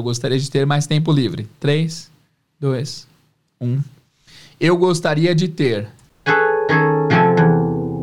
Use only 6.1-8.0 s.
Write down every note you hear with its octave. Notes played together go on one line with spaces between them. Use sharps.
G#4 A4 B4 C#5 G#5
D#3 C#4 G#4 A4
C3 F3 C4 G4 A4 G#5
E2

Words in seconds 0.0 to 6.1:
Eu gostaria de ter mais tempo livre. 3, 2, 1. Eu gostaria de ter.